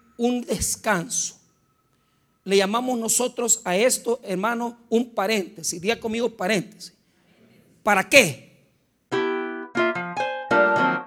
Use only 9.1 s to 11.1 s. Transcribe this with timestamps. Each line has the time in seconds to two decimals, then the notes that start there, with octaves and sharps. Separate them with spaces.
9.12 B3 E4 G4
9.75 A#3 F4 E5
9.95 F3
10.17 C5 G#5
10.51 G3 A3 A#3 D4 F4 A#4
10.76 D#3 F3 F#3 A#3 C4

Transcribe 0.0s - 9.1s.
un descanso. Le llamamos nosotros a esto, hermano, un paréntesis. Diga conmigo paréntesis. ¿Para qué?